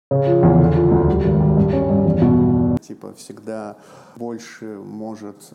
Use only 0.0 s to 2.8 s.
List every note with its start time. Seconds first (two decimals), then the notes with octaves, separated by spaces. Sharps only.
0.11 C#3
0.27 F3
0.43 E2
0.59 D3
0.75 F3
0.91 D2
1.08 G3
1.25 G#1
1.40 G3
1.57 G2
1.73 C#4
1.90 G2
2.06 E2
2.22 B2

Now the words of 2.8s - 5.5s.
типа, всегда больше может